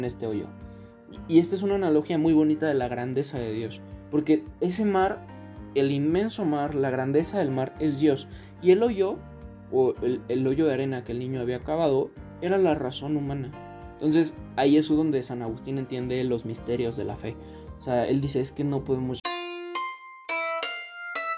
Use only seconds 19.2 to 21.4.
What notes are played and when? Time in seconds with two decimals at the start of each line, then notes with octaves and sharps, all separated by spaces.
19.25 F4
19.75 C6
20.29 E4
20.63 F5
21.15 E5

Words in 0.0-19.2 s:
este hoyo. Y esta es una analogía muy bonita de la grandeza de Dios. Porque ese mar, el inmenso mar, la grandeza del mar es Dios. Y el hoyo, o el, hoyo de arena que el niño había acabado, era la razón humana. Entonces ahí es donde San Agustín entiende los misterios de la fe. O sea, él dice es que no podemos